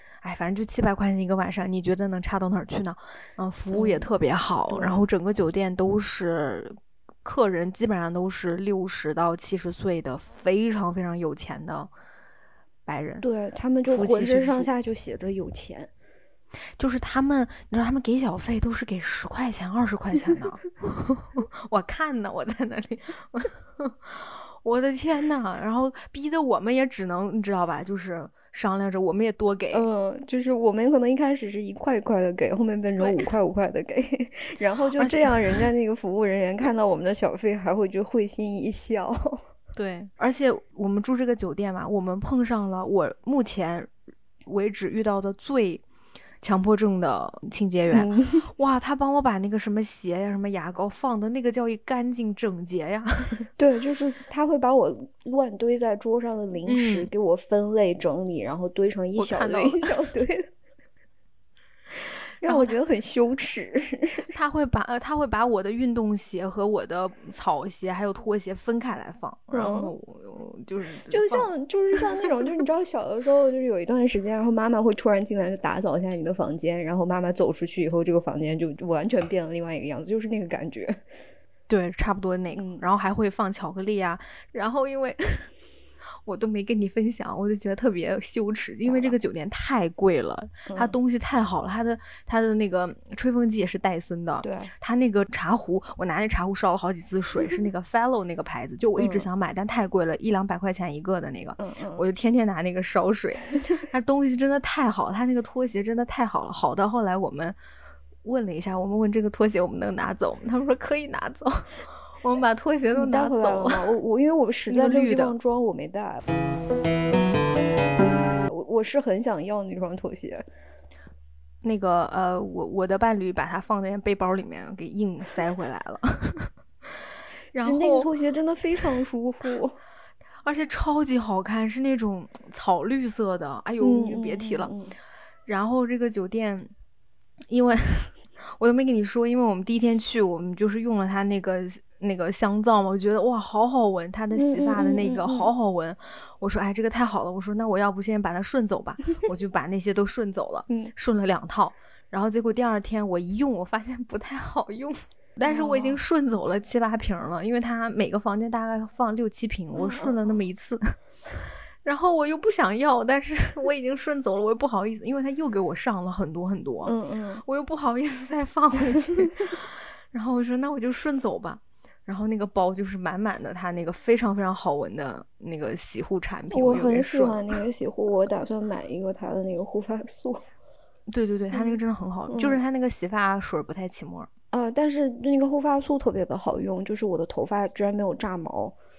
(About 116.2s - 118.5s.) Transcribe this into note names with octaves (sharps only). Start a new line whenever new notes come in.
C#3 E3
B3
E3
F#3 B3
D3
E3 D4
C#3
G3